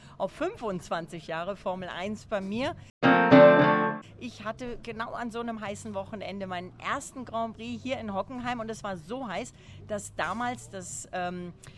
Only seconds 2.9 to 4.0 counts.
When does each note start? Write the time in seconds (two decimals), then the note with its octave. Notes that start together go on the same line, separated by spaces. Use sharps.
3.03 D3 F3 A3 A#3 C4
3.31 D3 F3 A3 C4 D4
3.59 D3 F3 A3